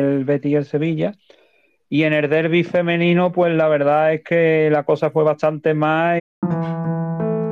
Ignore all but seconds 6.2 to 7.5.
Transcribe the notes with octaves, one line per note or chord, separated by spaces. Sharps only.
F3
E3
E3
A3